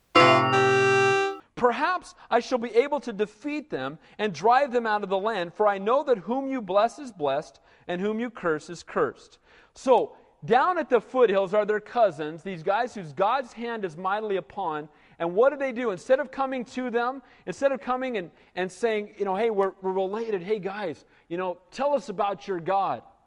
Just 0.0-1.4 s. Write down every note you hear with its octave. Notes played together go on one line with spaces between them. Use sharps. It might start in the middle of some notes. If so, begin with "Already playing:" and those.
A2 C3 D#4 F4 E6 F7
G4